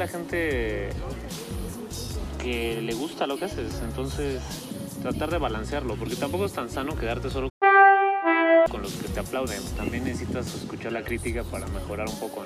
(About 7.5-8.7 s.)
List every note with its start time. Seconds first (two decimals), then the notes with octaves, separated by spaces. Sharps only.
7.62 G4
8.25 E4